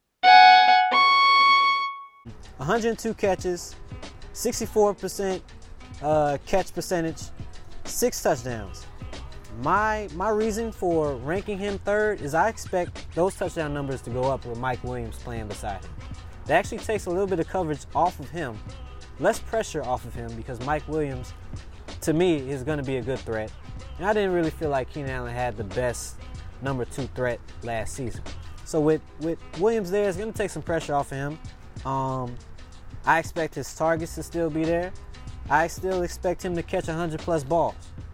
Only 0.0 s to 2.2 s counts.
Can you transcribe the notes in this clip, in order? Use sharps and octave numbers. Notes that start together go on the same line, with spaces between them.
F#5 G#5
C#6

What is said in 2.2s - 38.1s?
102 catches, 64% uh, catch percentage, six touchdowns. My my reason for ranking him third is I expect those touchdown numbers to go up with Mike Williams playing beside him. That actually takes a little bit of coverage off of him, less pressure off of him because Mike Williams, to me, is going to be a good threat. And I didn't really feel like Keenan Allen had the best number two threat last season. So with with Williams there, it's going to take some pressure off of him. Um, I expect his targets to still be there. I still expect him to catch 100 plus balls.